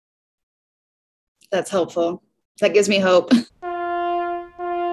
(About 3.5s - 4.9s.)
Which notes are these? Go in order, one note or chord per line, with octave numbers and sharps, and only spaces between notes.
F4
F4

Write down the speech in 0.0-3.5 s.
That's helpful. That gives me hope.